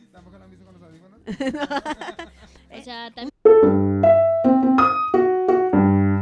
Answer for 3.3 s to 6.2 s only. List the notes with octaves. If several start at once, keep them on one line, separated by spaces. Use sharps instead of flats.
A4
G2
E5
C4
C4
D#6
F#4
F#4
G2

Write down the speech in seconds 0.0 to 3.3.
¿Tampoco la han visto con los audífonos? O sea, Un también.